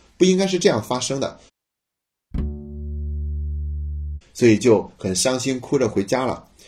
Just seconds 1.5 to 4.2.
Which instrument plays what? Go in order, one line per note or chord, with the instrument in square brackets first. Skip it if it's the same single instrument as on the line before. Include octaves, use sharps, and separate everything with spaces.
[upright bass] D2 D3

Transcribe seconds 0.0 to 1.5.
不应该是这样发生的。